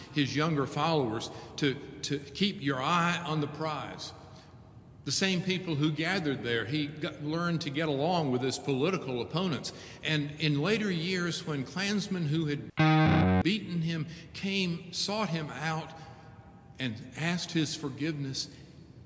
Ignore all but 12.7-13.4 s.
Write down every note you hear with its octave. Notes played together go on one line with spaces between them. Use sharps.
D#3
F#2